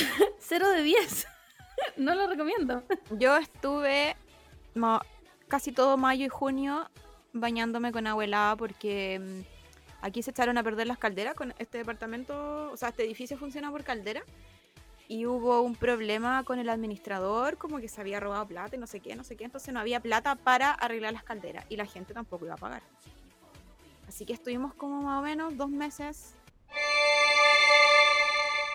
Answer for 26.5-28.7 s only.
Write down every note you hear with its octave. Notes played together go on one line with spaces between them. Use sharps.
D5 A5 D6 C7